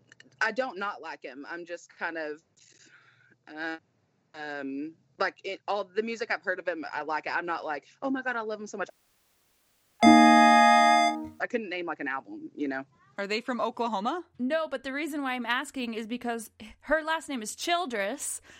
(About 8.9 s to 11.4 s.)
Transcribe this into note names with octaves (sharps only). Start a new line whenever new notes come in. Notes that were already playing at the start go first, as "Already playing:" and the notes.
A#3 D#4 D#5 F5 G#5